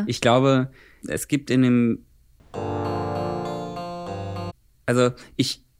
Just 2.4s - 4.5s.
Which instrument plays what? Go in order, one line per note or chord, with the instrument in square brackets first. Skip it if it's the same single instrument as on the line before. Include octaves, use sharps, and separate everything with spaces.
[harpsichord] G2 [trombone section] A#2 D3
[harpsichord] F3
F3
F4
F3
G2
F3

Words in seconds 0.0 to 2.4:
ich glaube, es gibt in dem,